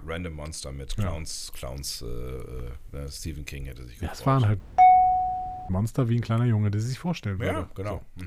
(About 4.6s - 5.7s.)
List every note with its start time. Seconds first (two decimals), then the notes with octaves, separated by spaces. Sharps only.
4.78 F#5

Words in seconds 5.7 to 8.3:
Monster wie ein kleiner Junge, der sie sich vorstellen würde. Ja, genau. So, Mhm.